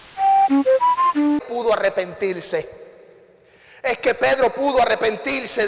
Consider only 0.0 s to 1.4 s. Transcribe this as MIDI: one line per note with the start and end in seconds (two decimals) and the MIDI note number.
0.18 0.46 79
0.50 0.61 61
0.65 0.76 72
0.80 0.93 83
0.97 1.10 84
1.15 1.37 62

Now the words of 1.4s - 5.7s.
pudo arrepentirse. Es que Pedro pudo arrepentirse